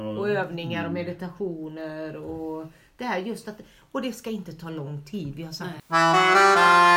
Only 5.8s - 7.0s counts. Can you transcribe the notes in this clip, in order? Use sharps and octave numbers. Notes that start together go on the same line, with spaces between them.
E3 E4
F#3 F#4
G3 G4
F3 F4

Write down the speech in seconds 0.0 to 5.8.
Och, och övningar och meditationer och det här just att och det ska inte ta lång tid. Vi har sagt Nej.